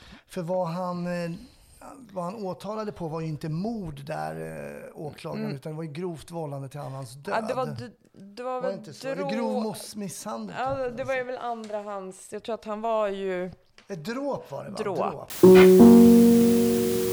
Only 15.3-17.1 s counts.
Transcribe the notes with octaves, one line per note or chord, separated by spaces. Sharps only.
F#3
A#3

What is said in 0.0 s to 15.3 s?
För vad han, eh, vad han åtalade på var ju inte mord där, eh, åklagaren, utan det var ju grovt vållande till annans död. Mm. Ja, det var, d- det var väl det inte så? drå- Grov misshandel. Ja, det var ju väl andra hans... Jag tror att han var ju Ett dråp var det va? dråp.